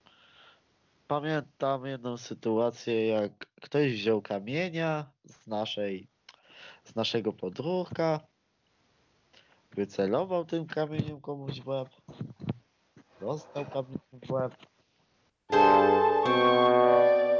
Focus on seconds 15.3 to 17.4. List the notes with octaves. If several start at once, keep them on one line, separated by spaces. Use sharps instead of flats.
G2 G#4 A4 C5 A5
B2 C4 C#6
D5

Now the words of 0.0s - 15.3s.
Pamiętam jedną sytuację, jak ktoś wziął kamienia z naszej, z naszego podwórka, wycelował tym kamieniem komuś w łeb, dostał kamieniem w łeb,